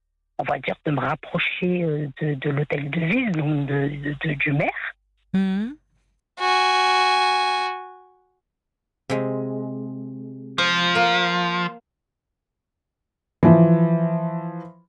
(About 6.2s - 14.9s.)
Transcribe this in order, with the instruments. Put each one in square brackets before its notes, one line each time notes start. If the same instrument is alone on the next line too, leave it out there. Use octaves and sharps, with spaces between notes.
[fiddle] F#4 G#5
[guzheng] C3 G#3
[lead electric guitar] F3 [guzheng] C5
[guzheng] A#3 A#4
[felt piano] E3 F3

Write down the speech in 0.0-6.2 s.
on va dire, de me rapprocher euh, de, l'hôtel de ville, donc de, du maire. Hmm.